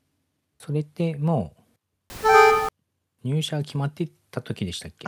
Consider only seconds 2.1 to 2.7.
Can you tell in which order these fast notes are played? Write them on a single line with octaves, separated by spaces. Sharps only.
A4 G5 G#4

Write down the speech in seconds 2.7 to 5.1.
う入社決まってた時でしたっけ？